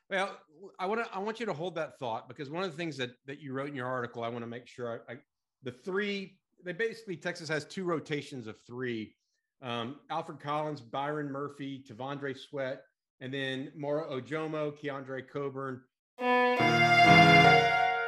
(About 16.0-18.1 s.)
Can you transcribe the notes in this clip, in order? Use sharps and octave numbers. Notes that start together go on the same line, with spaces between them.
B3
A#2 D#3 F5
C#2 G#2 E3
A#4 C#5 F#5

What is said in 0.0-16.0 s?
Well, I want to I want you to hold that thought because one of the things that that you wrote in your article, I want to make sure I, I the three they basically Texas has two rotations of three. Um, Alfred Collins, Byron Murphy, T'Vondre Sweat, and then Moro Ojomo, Keondre Coburn,